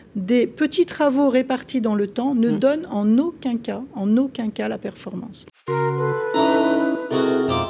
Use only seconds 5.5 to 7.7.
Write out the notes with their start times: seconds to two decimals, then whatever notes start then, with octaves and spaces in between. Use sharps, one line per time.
5.68 C#3 F#4 A#4 C6
5.96 A4 B4
6.34 G2 E3 C#4 D#4 E4 A#5
7.11 C3 G#3 E4 F#4 A4 A#4
7.48 F2 G#2 B2 F4 E5 G5 D6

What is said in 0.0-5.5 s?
des petits travaux répartis dans le temps ne mm. donne en aucun cas, en aucun cas la performance.